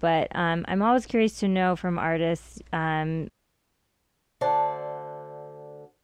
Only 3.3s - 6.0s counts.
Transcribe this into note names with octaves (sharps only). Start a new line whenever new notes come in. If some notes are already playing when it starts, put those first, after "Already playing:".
D2 D3 C5 D5 F#5 A5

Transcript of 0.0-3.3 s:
But um, I'm always curious to know from artists um,